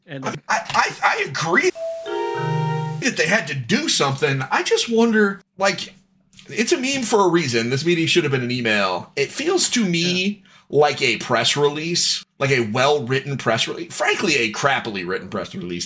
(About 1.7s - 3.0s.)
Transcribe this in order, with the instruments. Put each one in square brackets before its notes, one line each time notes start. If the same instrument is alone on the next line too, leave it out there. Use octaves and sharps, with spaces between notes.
[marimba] E5
[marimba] F4 G#4 [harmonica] G4 A#4
[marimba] C3 D#3